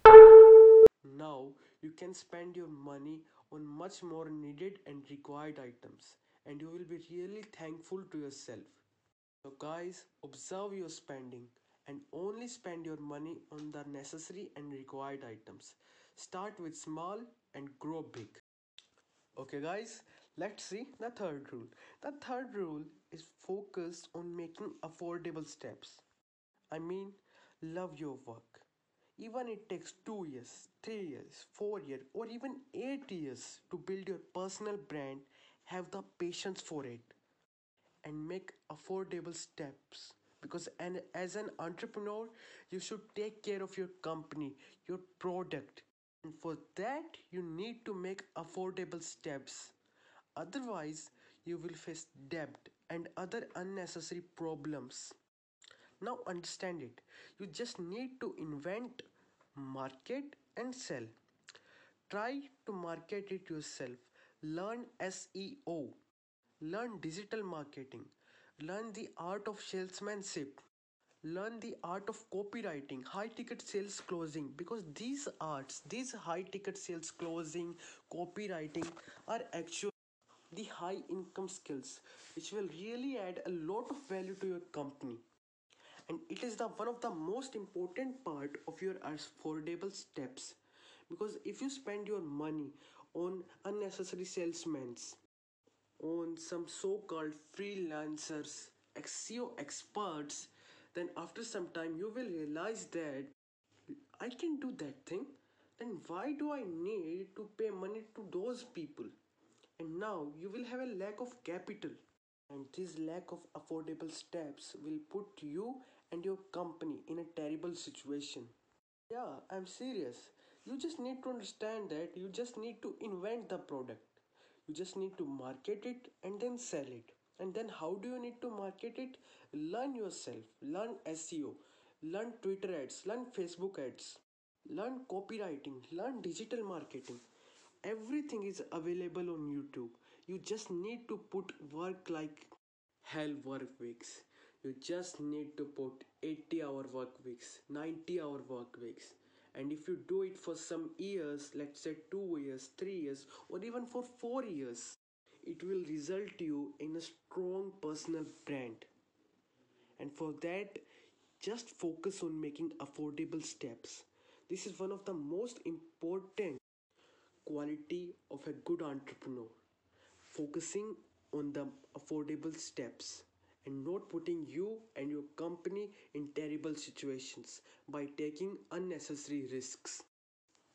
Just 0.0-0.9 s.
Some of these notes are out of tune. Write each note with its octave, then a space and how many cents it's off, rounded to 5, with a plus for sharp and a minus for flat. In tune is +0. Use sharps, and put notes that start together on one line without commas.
A4 +15